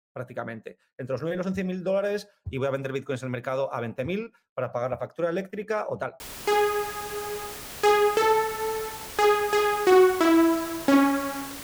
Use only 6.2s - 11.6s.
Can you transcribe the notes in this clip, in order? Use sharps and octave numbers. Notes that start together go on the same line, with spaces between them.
G#4
G#4
A4
G#4
G#4
F#4
E4
C#4